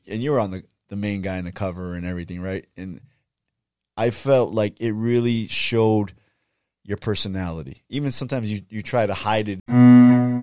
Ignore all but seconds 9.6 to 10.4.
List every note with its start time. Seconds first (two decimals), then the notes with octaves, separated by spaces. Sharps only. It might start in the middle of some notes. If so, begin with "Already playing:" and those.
9.70 B2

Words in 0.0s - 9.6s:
and you were on the the main guy in the cover and everything, right? And I felt like it really showed your personality. Even sometimes you you try to hide it